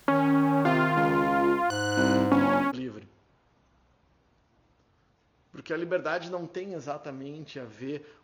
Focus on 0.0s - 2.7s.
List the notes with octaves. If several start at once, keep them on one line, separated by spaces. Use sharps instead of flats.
D#3 C#4
C3 F4
C#2
G#2 F#6
C2
G1 C#4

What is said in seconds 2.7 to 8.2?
livre. Porque a liberdade não tem exatamente a ver